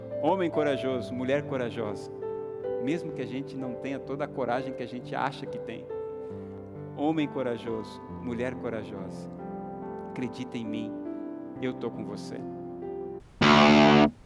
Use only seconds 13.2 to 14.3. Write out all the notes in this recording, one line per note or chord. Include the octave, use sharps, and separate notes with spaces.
D2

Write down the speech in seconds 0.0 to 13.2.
Homem corajoso, mulher corajosa, mesmo que a gente não tenha toda a coragem que a gente acha que tem. Homem corajoso, mulher corajosa, acredita em mim, eu estou com você.